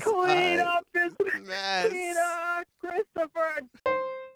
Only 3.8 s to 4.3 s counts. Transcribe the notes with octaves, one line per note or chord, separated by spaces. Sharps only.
C5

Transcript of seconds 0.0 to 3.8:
Clean up. up this Mess. Clean up, Christopher.